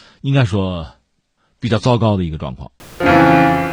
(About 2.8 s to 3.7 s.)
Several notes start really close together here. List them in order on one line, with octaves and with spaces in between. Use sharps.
F3 C#3 F2 E3